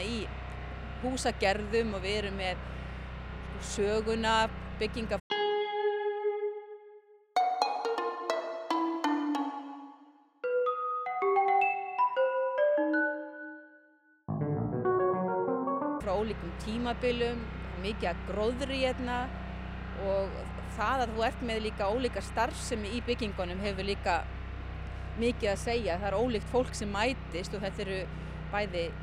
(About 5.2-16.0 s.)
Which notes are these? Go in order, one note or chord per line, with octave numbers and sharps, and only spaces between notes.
G#4
F#5
G#5
A#4
F4
E5
E4
D4
C#4
B4
D#6
F#5
G4
G5
F#5
E7
B5
C5
D5
D#4
F#6
G#1
D3
A#1
B2
F#4
C#5
F#3
A#4
C4
C#5
D4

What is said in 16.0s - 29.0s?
frá ólíkum tímabilum mikið að gróðri hérna og það að þú ert með líka ólíka starfsemi í byggingunum hefur líka mikið að segja. Það er ólíkt fólk sem mætist og þetta eru bæði